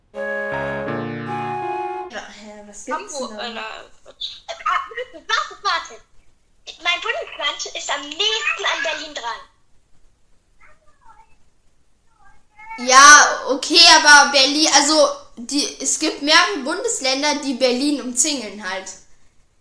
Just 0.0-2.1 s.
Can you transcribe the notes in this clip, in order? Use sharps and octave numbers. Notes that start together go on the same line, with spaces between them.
G#3 C#5
C#2 E5 A#5
A#2 D3
F#4 G#5
F4